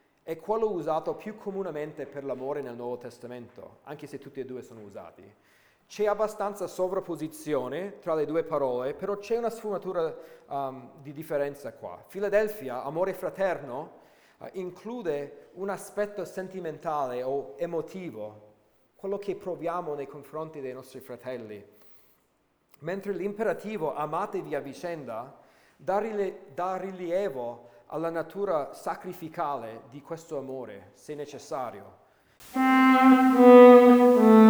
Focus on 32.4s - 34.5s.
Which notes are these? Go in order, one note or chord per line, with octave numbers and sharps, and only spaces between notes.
C4
B3
A3